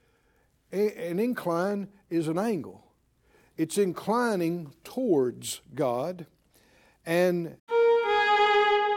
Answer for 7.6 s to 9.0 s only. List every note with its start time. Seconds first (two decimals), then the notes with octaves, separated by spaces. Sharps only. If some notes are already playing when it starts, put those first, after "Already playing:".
7.70 A#4
8.06 G#4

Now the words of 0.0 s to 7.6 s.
An incline is an angle. It's inclining towards God, and,